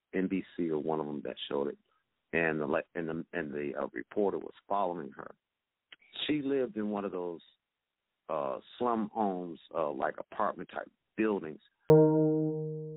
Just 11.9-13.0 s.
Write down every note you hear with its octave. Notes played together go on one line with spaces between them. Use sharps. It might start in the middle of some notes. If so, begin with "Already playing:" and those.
Already playing: D#3